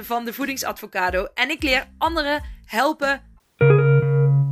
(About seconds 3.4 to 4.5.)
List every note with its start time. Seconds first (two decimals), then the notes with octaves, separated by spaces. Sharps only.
3.61 C#3 A#4
3.70 G#4
3.78 A#4
4.02 C#3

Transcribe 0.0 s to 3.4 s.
van de Voedingsadvocado. En ik leer anderen helpen